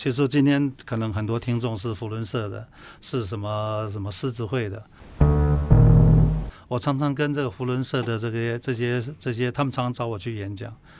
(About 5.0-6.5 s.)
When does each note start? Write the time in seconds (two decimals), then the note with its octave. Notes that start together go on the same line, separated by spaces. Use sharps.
5.21 D2
5.71 G1 A#2 D#3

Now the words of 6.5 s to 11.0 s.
我常常跟这个福伦社的这些这些这些，他们常常找我去演讲。